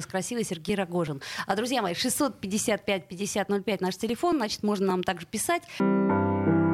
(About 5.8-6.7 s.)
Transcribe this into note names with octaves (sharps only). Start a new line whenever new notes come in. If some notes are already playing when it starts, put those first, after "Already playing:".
Already playing: E3 G3 C4
G2
E3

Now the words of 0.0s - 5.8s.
красивый Сергей Рогожин. А, друзья мои, 655-5005 наш телефон, значит, можно нам также писать.